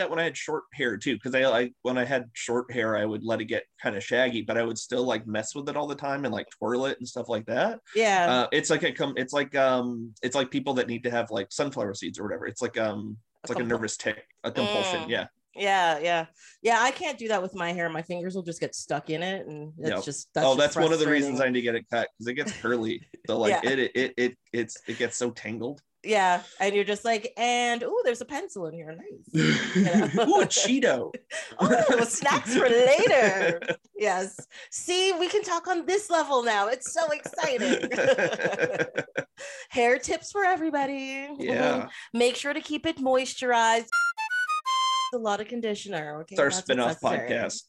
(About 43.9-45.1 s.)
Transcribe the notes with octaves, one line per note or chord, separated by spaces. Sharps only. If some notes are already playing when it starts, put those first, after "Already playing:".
F6
A5
F#6
D#6
C6